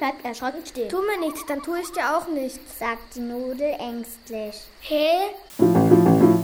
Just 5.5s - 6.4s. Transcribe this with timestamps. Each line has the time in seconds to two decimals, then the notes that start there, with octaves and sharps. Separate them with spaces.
5.59 A2 F3
5.75 A1
5.90 A2 F3
6.06 A1
6.20 A2 F3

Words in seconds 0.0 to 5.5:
bleibt erschrocken stehen. Tu mir nichts, dann tue ich dir auch nichts, sagt die Nudel ängstlich. Hä?